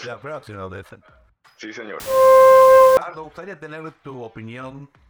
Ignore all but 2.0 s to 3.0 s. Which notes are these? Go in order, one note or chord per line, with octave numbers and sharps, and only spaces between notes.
C5